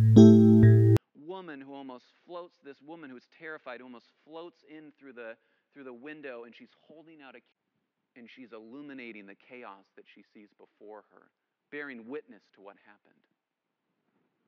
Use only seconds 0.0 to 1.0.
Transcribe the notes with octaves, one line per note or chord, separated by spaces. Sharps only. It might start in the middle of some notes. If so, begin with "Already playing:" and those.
Already playing: A2
A3 E4 G4
A2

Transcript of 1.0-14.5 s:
woman who almost floats, this woman who's terrified, who almost floats in through the, through the window and she's holding out a and she's illuminating the chaos that she sees before her, bearing witness to what happened.